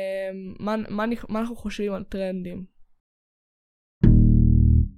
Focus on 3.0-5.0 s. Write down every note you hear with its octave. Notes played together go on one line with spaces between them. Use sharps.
D#1